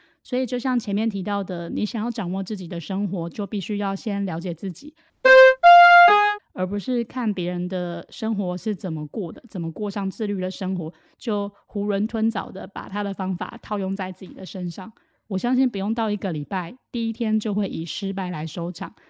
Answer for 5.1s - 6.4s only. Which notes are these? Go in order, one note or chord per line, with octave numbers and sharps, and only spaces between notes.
C5
F5
G#4